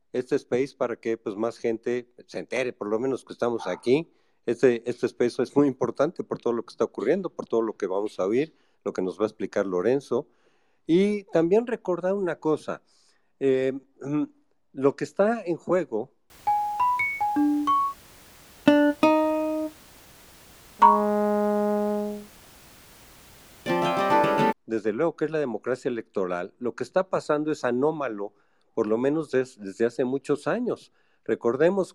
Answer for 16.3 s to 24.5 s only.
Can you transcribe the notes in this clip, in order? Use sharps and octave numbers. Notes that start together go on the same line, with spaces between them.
G#5
B5
C#7
G#5
D4
C#6
D4
D#4
G#3 A#5 B5 C#6
F3 C4 D5
E5 F5 G5 G#5
G3 D5 D#5
D4 E4 A4 B4
G3 G#3 C#4 D4
G3 A3 B3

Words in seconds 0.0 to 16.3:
este space para que pues más gente se entere, por lo menos que estamos aquí. Este, este space es muy importante por todo lo que está ocurriendo, por todo lo que vamos a oír, lo que nos va a explicar Lorenzo. Y también recordar una cosa, eh, lo que está en juego